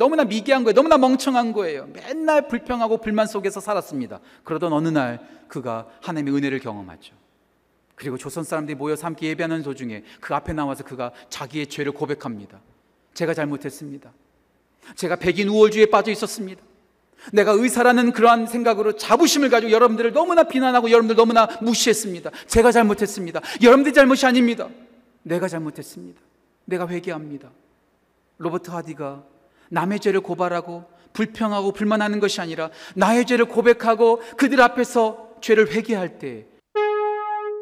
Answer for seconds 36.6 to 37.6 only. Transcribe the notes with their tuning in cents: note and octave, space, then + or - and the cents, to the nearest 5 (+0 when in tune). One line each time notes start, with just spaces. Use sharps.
G#4 +20